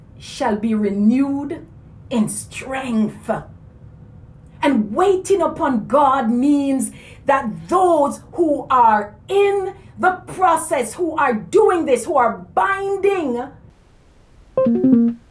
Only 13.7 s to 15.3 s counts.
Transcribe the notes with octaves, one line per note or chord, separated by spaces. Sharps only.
C5
A#3
F#4
C4
A#3